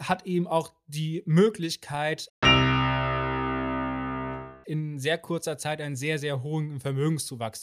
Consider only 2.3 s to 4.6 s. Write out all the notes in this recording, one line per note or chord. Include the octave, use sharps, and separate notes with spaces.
C2 E6 A#6 D7 F7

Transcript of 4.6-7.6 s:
in sehr kurzer Zeit einen sehr, sehr hohen Vermögenszuwachs